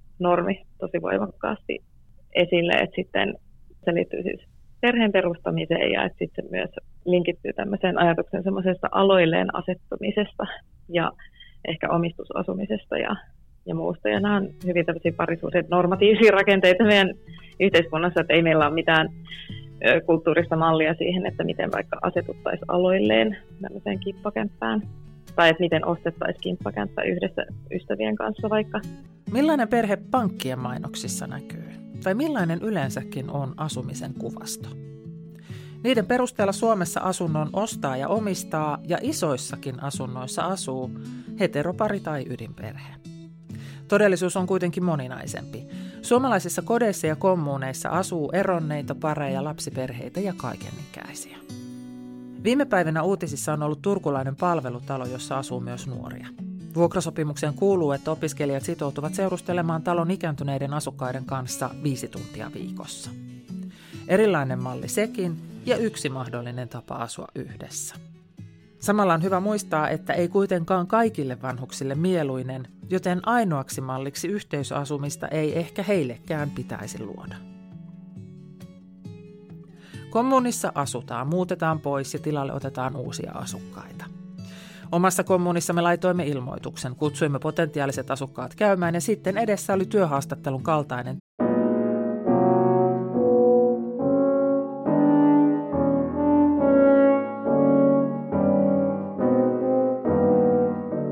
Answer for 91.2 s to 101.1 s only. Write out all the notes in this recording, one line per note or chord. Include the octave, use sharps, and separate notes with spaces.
A#2 F#3 G#3 B3 D#4
C3 F3 F#3 A#3
A#2 F3 A#3 B3 C#4
C#3 F#3 A3 C4 C#4
D#3 G#3 B3 D4 D#4
E2 B2 G#3 C#4
D4
A2 F#3 B3 C#4 D#4
D3 G3 A#3 C#4 D#4 F#4
G2 D#3 G3 B3 C#4
B2 G#3 B3 C4 D#4 F#4
C4
G2 D#3 F#3 A#3 B3 D#4
D3 F#3 A#3 D#4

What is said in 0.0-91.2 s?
normi tosi voimakkaasti esille, että sitten se liittyy siis perheen perustamiseen ja että sitten se myös linkittyy tämmöiseen ajatuksen semmoisesta aloilleen asettumisesta ja ehkä omistusasumisesta ja, ja muusta. Ja nämä on hyvin tämmöisiä parisuuden normatiivisia rakenteita meidän yhteiskunnassa, että ei meillä ole mitään kulttuurista mallia siihen, että miten vaikka asetuttaisiin aloilleen tämmöiseen kimppakämppään tai että miten ostettaisiin kimppakämppä yhdessä ystävien kanssa vaikka. Millainen perhe pankkien mainoksissa näkyy? tai millainen yleensäkin on asumisen kuvasto. Niiden perusteella Suomessa asunnon ostaa ja omistaa ja isoissakin asunnoissa asuu heteropari tai ydinperhe. Todellisuus on kuitenkin moninaisempi. Suomalaisissa kodeissa ja kommuuneissa asuu eronneita pareja, lapsiperheitä ja kaikenikäisiä. Viime päivinä uutisissa on ollut turkulainen palvelutalo, jossa asuu myös nuoria. Vuokrasopimukseen kuuluu, että opiskelijat sitoutuvat seurustelemaan talon ikääntyneiden asukkaiden kanssa viisi tuntia viikossa. Erilainen malli sekin ja yksi mahdollinen tapa asua yhdessä. Samalla on hyvä muistaa, että ei kuitenkaan kaikille vanhuksille mieluinen, joten ainoaksi malliksi yhteisöasumista ei ehkä heillekään pitäisi luoda. Kommunissa asutaan, muutetaan pois ja tilalle otetaan uusia asukkaita. Omassa kommunissa me laitoimme ilmoituksen, kutsuimme potentiaaliset asukkaat käymään ja sitten edessä oli työhaastattelun kaltainen